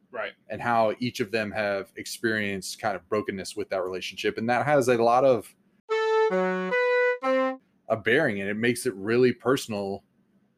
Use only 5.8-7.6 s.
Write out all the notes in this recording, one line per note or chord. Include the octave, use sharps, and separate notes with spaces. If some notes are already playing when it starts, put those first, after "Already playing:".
A4
F#3
B4
C4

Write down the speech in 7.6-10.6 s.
a bearing and it makes it really personal